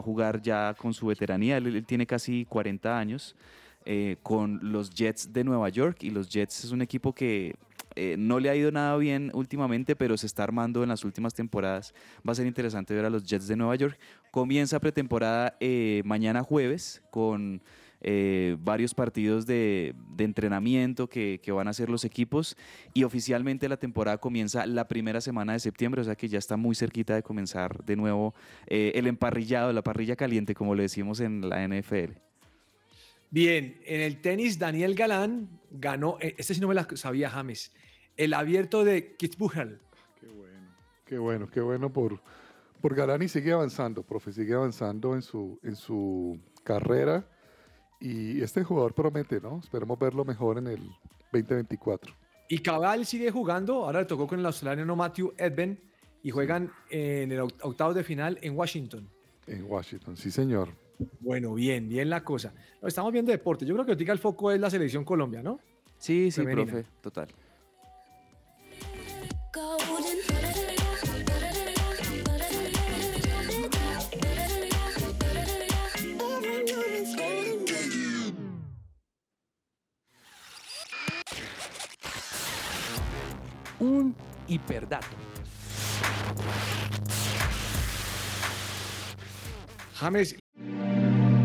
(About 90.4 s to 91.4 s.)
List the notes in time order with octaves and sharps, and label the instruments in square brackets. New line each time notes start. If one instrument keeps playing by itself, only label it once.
[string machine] B2 G3 A#3 D4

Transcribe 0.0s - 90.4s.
a jugar ya con su veteranía, él, él tiene casi 40 años, eh, con los Jets de Nueva York. Y los Jets es un equipo que eh, no le ha ido nada bien últimamente, pero se está armando en las últimas temporadas. Va a ser interesante ver a los Jets de Nueva York. Comienza pretemporada eh, mañana jueves con eh, varios partidos de, entrenamiento que, que van a hacer los equipos y oficialmente la temporada comienza la primera semana de septiembre, o sea que ya está muy cerquita de comenzar de nuevo el emparrillado, la parrilla caliente, como le decimos en la NFL. Bien, en el tenis, Daniel Galán ganó, eh, este sí no me la sabía James, el abierto de Kitzbühel. Qué bueno, qué bueno, qué bueno por, por Galani sigue avanzando, profe, sigue avanzando en su, en su carrera y este jugador promete, ¿no? Esperemos verlo mejor en el 2024. Y Cabal sigue jugando, ahora le tocó con el australiano Matthew Edben y juegan en el oct- octavo de final en Washington. En Washington, sí señor. Bueno, bien, bien la cosa. No, estamos viendo deporte. Yo creo que ahorita el foco es la selección Colombia, ¿no? Sí, sí, Femenina. profe, total. Un hiperdato. James,